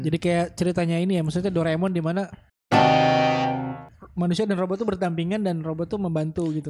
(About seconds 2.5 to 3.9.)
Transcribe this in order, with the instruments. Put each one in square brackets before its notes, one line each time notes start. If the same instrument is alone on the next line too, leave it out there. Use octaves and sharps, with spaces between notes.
[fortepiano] D#2 A5 [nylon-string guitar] C3 D4 F#4 [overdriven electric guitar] B4 D#5 [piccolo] G5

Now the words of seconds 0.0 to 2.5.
Jadi kayak ceritanya ini ya, maksudnya Doraemon di mana